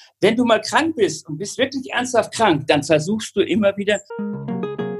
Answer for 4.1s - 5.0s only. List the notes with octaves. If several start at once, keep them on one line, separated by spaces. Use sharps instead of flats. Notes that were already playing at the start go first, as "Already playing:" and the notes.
Already playing: A#4
G#3
C#2
C3 F#3 A#3
C#2 G#4
C3 F#3 A#3 G#4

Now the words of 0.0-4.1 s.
wenn du mal krank bist und bist wirklich ernsthaft krank, dann versuchst du immer wieder